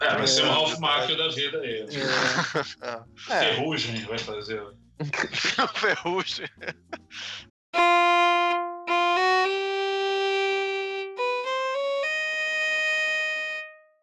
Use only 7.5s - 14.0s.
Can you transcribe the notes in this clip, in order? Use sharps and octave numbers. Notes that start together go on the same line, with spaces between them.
F4
F4
F#4
G4
B4
C5
C#5
D#5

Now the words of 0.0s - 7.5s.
É, vai ser o Ralph Macchio da vida aí. É. é. Ferrugem vai fazer. Ferrugem.